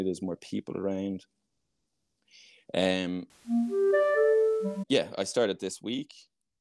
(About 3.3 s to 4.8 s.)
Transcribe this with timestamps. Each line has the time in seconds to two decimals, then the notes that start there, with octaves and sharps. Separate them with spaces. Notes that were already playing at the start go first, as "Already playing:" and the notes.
3.47 A#3
3.69 G4
3.93 D5
4.16 A4
4.63 G3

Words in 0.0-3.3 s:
There's more people around. Um.